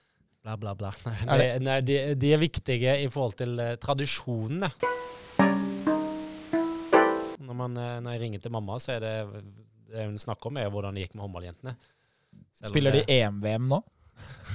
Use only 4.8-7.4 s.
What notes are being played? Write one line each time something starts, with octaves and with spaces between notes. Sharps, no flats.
B4
G3 C#4 D5 G#5 A#5
D#4
E4
E4 G4 A4 B4 C5 D5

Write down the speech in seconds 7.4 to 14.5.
Når, man, når jeg ringer til mamma, så er det det hun snakker om, er hvordan det gikk med håndballjentene. Spiller de EM-VM nå?